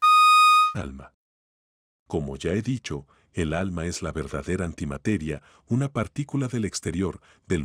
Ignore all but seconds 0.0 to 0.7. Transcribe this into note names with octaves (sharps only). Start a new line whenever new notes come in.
D#6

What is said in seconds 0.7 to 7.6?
alma? Como ya he dicho, el alma es la verdadera antimateria, una partícula del exterior, del